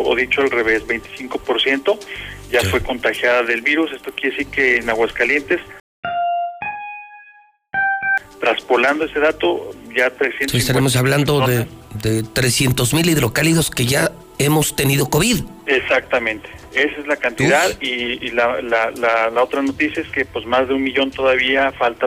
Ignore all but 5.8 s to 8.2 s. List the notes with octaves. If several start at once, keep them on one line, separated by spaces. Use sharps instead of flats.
F5
G#5
G5
G5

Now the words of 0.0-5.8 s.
o dicho al revés, 25% ya fue contagiada del virus. Esto quiere decir que en Aguascalientes,